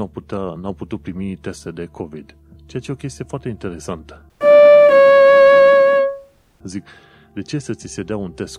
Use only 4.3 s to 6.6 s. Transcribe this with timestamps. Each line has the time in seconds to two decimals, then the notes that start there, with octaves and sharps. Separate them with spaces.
4.43 D5
4.92 C#5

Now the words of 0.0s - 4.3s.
au, putea, n-au putut primi teste de COVID. Ceea ce e o chestie foarte interesantă.